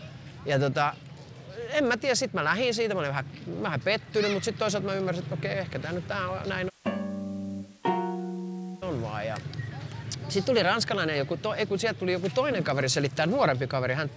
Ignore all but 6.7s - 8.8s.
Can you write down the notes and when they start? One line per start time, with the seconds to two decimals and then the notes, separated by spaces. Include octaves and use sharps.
6.86 G2 A3 C#5 D5
7.85 F#3 F4 F#4 A#4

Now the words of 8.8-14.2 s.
on vaan. Ja sitten tuli ranskalainen, joku to, kun sieltä tuli joku toinen kaveri selittää, nuorempi kaveri, hän